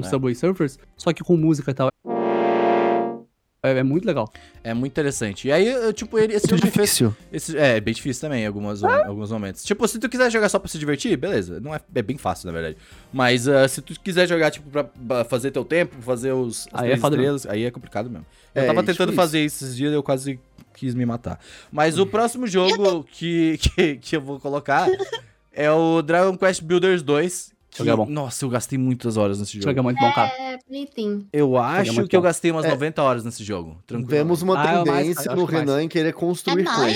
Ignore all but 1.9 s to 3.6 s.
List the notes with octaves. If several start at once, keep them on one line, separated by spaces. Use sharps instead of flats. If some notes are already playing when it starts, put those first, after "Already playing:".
C#3 G3 A3 A#3 F4